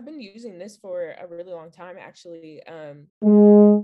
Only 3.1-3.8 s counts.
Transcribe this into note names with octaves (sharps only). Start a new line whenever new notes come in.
G#3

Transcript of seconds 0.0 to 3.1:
been using this for a really long time, actually. Um,